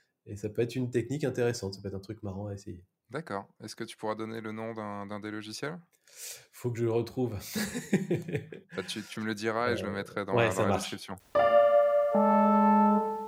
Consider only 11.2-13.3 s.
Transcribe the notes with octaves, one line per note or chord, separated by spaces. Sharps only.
D5 F5
G#3 A4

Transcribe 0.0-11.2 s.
Et ça peut être une technique intéressante, ça peut être un truc marrant à essayer. D'accord. Est-ce que tu pourras donner le nom d'un des logiciels? Faut que je le retrouve. Bah, tu, me le diras et je le euh, mettrai dans, la, description.